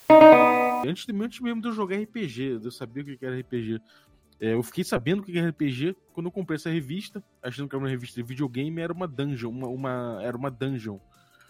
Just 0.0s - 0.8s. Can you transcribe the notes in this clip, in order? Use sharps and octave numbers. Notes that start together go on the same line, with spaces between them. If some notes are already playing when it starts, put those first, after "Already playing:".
D#4
D#4
B3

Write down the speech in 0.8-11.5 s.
antes, de, antes mesmo de eu jogar RPG, de eu saber o que que era RPG, é, eu fiquei sabendo o que era RPG quando eu comprei essa revista, achando que era uma revista de videogame, era uma dungeon, uma, uma- era uma dungeon.